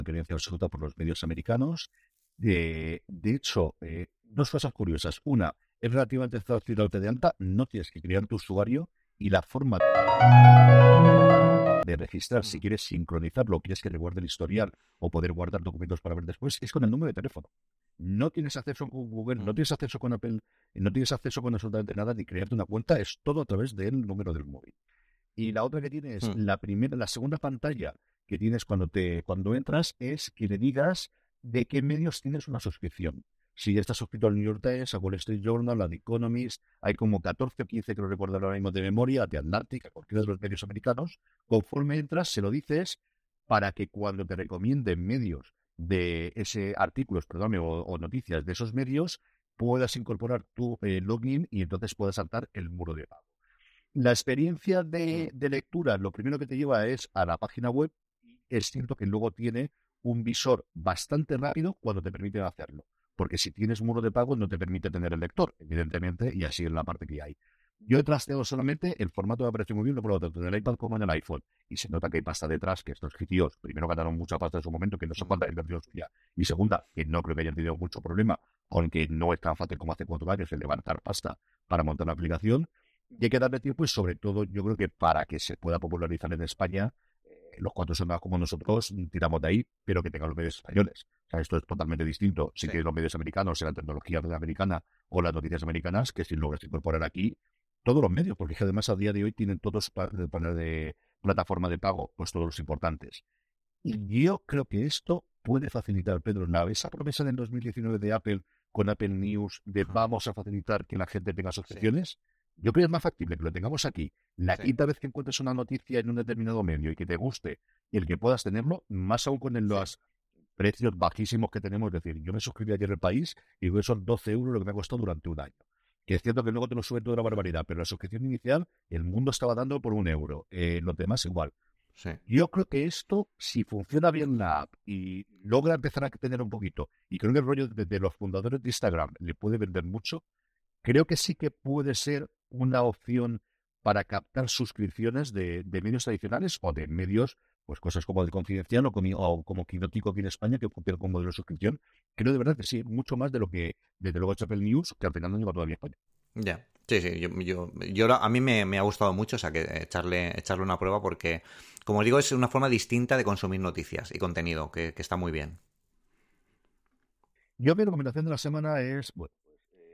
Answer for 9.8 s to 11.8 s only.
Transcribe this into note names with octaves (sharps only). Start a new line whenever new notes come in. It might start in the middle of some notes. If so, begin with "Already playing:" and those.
Already playing: C#5 D#5
E5
A#5
B2 F#5
G#5
F#5
E5
C#5
B4
E3 B4
C#5
C#5
E5
D#5